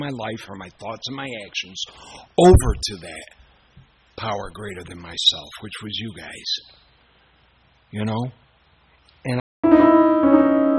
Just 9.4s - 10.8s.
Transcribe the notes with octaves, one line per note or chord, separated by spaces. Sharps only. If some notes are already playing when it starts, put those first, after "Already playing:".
E4
D#4
E4
C#4
D#4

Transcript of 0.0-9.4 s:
my life, or my thoughts and my actions, over to that power greater than myself, which was you guys. You know? And